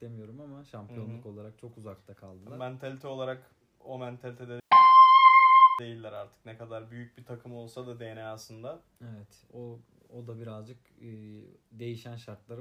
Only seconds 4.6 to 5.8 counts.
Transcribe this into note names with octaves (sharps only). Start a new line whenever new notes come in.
C6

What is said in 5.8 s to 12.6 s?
değiller artık. Ne kadar büyük bir takım olsa da DNA'sında. Evet. O o da birazcık e, değişen şartlara